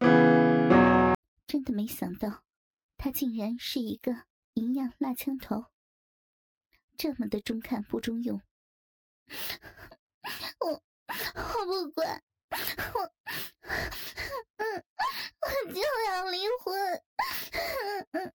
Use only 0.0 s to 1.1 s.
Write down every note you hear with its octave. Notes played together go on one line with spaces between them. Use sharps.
C#3 E3 B3
E2 B2 F#3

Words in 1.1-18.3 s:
真的没想到，他竟然是一个营养辣枪头，这么的中看不中用。我我不管，我嗯，我就要离婚。